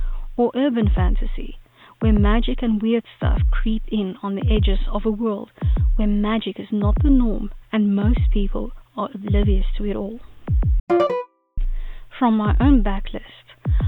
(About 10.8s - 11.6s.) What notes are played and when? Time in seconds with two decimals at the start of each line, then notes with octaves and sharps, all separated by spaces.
10.90 F4 D5
11.00 D5
11.10 B4